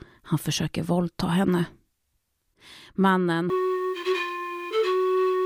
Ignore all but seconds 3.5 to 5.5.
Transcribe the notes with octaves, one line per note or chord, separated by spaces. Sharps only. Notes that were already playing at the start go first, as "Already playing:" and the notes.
Already playing: F#4
F4
F#4
F4
A4
F#4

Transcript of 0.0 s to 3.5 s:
Han försöker våldta henne. Mannen